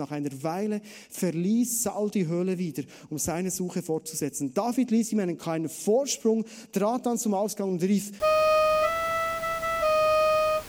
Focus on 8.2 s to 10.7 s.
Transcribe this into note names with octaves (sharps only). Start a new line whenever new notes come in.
D#5
E5
E5
E5
D#5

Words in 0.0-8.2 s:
Nach einer Weile verließ Saul die Höhle wieder, um seine Suche Suche fortzusetzen. David ließ ihm einen kleinen Vorsprung, trat dann zum Ausgang und rief,